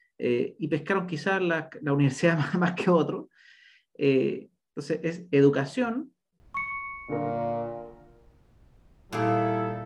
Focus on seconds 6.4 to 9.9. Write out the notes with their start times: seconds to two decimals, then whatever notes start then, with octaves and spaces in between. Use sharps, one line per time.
6.54 C#6 C#7
7.10 A#2 D3 A#4
9.12 A#2 D#3 G3 E4 G#4 A4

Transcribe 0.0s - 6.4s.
eh, y pescaron quizás la, la universidad más, que otro. Eh, entonces es educación,